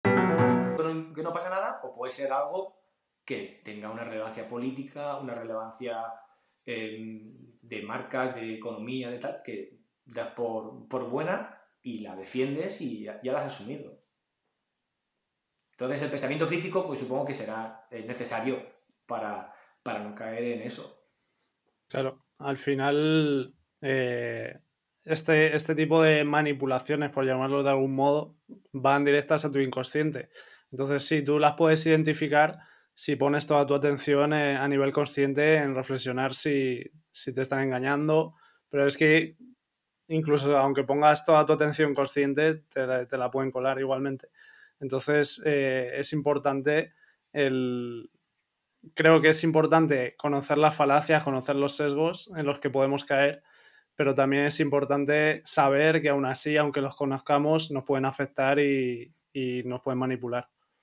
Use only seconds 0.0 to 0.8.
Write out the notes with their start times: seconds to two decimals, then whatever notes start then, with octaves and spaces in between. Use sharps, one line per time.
0.05 B2 G3
0.17 F#3
0.29 E3
0.38 B2 F#3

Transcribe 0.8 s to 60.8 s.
que no, que no pasa nada, o puede ser algo que tenga una relevancia política, una relevancia de marcas, de economía, de tal, que das por, por buena y la defiendes y ya, la has asumido. Entonces el pensamiento crítico, pues supongo que será eh, necesario para, para no caer en eso. Claro, al final eh, este, este tipo de manipulaciones, por llamarlo de algún modo, van directas a tu inconsciente. Entonces, sí, tú las puedes identificar, si pones toda tu atención eh, a nivel consciente en reflexionar si, te están engañando. Pero es que incluso aunque pongas toda tu atención consciente, te la, pueden colar igualmente. Entonces, eh, es importante el... Creo que es importante conocer las falacias, conocer los sesgos en los que podemos caer, pero también es importante saber que aún así, aunque los conozcamos, nos pueden afectar y, nos pueden manipular.